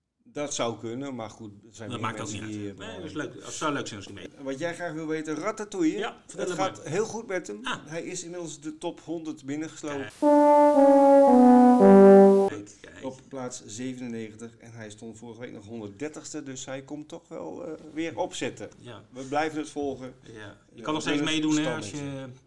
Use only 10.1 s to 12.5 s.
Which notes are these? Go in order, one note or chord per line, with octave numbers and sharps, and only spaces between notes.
D4
C#4
B3
G3